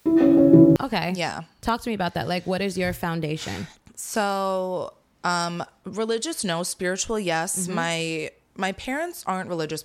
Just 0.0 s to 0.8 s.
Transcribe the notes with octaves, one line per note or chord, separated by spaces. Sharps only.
E4
C#4
C#4
E3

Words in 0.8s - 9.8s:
Okay. Yeah. Talk to me about that. Like, what is your foundation? So, um, religious, no. Spiritual, yes. My my parents aren't religious.